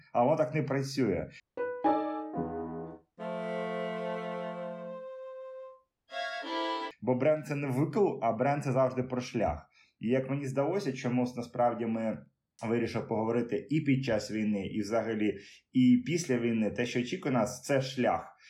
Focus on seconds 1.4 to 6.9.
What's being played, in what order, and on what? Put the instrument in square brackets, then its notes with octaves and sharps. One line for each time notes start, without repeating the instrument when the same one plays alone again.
[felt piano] B4
[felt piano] D#4 [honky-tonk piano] A4 D5 G#5
[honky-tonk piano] E2 B3 F4
[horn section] F3 A3 [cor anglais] C5
[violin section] C#5 E5 F5 G#6 A#6
D4 E4 G4 A4 A#4 C5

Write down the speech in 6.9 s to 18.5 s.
Бо бренд це не викл, а бренд це завжди про шлях. І як мені здалося, чомусь насправді ми. Вирішив поговорити і під час війни, і взагалі, і після війни, те, що очікує нас, це шлях.